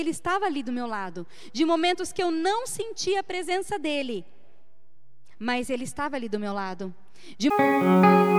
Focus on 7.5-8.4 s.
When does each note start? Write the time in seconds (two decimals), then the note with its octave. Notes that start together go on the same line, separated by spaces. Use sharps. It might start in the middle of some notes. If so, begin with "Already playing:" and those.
Already playing: G#4
7.59 C#4
7.81 F#3
8.03 G#4